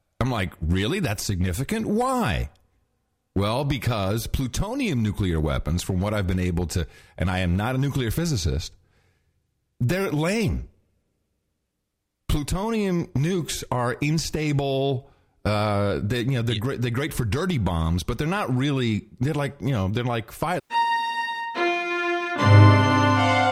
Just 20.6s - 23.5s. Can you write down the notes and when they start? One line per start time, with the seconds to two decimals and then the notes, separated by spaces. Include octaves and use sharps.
20.70 A#5
21.54 F4
22.37 G#2 C3 C4 D4 C6
23.15 C5 F5 F#5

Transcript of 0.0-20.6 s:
I'm like, really? That's significant? Why? Well, because plutonium nuclear weapons, from what I've been able to, and I am not a nuclear physicist, they're lame. Plutonium nukes are unstable. Uh, they, you know, they're great. They're great for dirty bombs, but they're not really. They're like, you know, they're like fire.